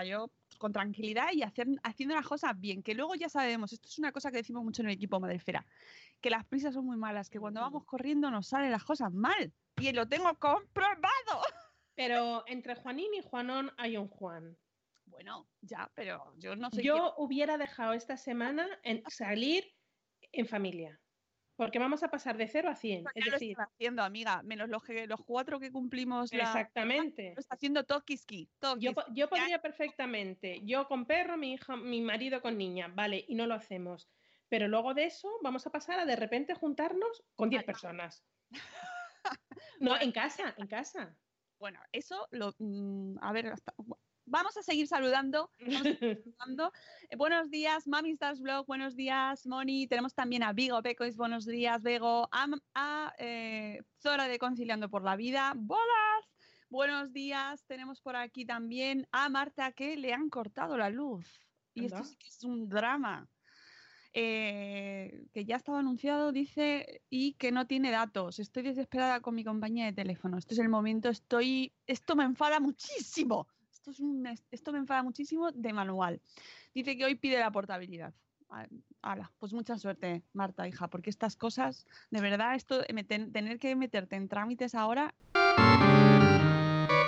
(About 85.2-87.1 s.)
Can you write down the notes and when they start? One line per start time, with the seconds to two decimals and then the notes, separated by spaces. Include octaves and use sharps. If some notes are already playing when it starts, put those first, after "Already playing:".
85.35 F4 G4 F5 D6
85.57 G2 A#2 C#4 A4 C6 E6
85.81 C#3 G#3 D4 G4
86.20 G2 D3 G4 F6
86.39 D#3
86.89 B4 C#5 D5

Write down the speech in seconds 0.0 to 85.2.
yo con tranquilidad y hacer, haciendo las cosas bien, que luego ya sabemos, esto es una cosa que decimos mucho en el equipo Madrefera, que las prisas son muy malas, que cuando vamos corriendo nos salen las cosas mal. Y lo tengo comprobado. Pero entre Juanín y Juanón hay un Juan. Bueno, ya, pero yo no sé. Yo hubiera dejado esta semana en salir en familia. Porque vamos a pasar de 0 a 100. quién- Es ya lo decir, están haciendo, amiga, menos los, que, los cuatro que cumplimos la... exactamente. Lo está haciendo. Yo, po- yo podría perfectamente, yo con perro, mi hija, mi marido con niña, vale, y no lo hacemos. Pero luego de eso vamos a pasar a de repente juntarnos con 10 Vale. personas. No, en casa, en casa. Bueno, eso lo... mm, a ver, hasta- vamos a seguir saludando. Vamos a seguir saludando. Eh, buenos días, Mami Stars Blog. Buenos días, Moni. Tenemos también a Vigo Pecois. Buenos días, Bego. A, a, eh, Zora de Conciliando por la Vida. ¡Bolas! Buenos días. Tenemos por aquí también a Marta que le han cortado la luz. Y esto sí que es un drama. eh, que ya estaba anunciado, dice, y que no tiene datos. Estoy desesperada con mi compañía de teléfono. Este es el momento, estoy. Esto me enfada muchísimo. Esto, es un, esto me enfada muchísimo de manual. Dice que hoy pide la portabilidad. Hala, pues mucha suerte, Marta, hija, porque estas cosas, de verdad, esto, tener que meterte en trámites ahora,